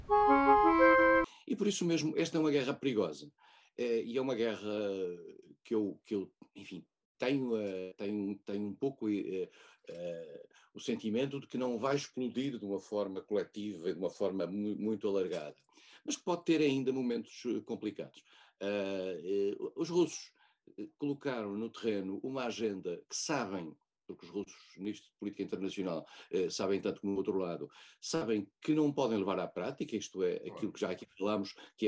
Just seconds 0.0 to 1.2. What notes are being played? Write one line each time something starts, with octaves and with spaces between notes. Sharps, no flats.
G#4 C#6
C#4 C6
G#4 C6
E4
C5
E4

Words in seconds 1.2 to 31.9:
E por isso mesmo, esta é uma guerra perigosa. e é uma guerra que eu, que eu enfim, tenho, uh, tenho, um pouco uh, uh, o sentimento de que não vai explodir de uma forma coletiva, de uma forma mu muito alargada, mas que pode ter ainda momentos complicados. os russos colocaram no terreno uma agenda que sabem porque os russos, nisto de política internacional, eh, sabem tanto como o outro lado, sabem que não podem levar à prática, isto é aquilo que já aqui falámos, que